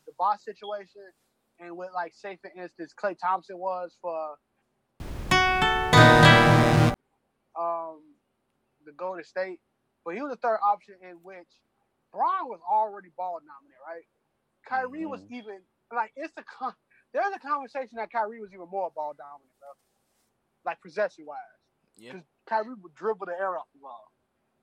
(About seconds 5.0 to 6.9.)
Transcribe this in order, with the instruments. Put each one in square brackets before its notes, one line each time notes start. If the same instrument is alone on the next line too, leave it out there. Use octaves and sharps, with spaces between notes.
[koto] F#4
A4
[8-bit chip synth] A#2 D#3 [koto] B3 D#4
[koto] G3 E4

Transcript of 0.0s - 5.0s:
the boss situation and with like say for instance Klay Thompson was for